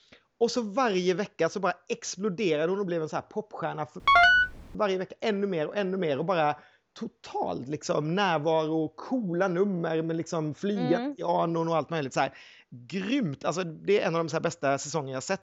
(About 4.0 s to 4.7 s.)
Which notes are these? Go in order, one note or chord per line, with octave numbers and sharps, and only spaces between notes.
C#6
F5
F#6